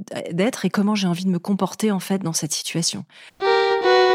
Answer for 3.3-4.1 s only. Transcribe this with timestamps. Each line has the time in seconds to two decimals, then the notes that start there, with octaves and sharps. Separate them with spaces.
3.42 G4 A#4
3.83 F#4 B4